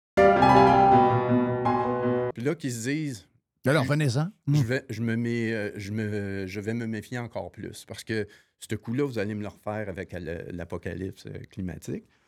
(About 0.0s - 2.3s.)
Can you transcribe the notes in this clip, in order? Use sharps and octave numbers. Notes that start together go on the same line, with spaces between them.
G3 D5 F5
C3
G#5
B5
G3 F5 G#5
G5 B5
G3
B2
B2
B2
B2
B2 G#5 C6
B3
B2